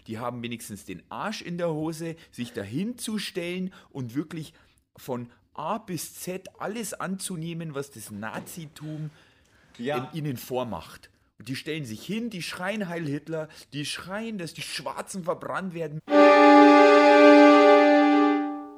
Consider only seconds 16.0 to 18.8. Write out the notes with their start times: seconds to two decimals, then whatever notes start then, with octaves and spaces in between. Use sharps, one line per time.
16.11 D4 G4 G#4 D5